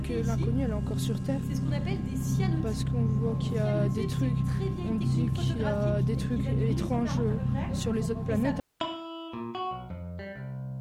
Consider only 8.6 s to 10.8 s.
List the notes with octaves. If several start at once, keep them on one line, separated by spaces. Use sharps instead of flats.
E4
A#2
F#4
B1
F2
G3
C2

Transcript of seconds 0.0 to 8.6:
que l'inconnu, elle est encore sur Terre. C'est ce qu'on appelle des cyanotypes. Parce qu'on voit qu'il y a des trucs, on dit qu'il y a des trucs étranges sur les autres planètes,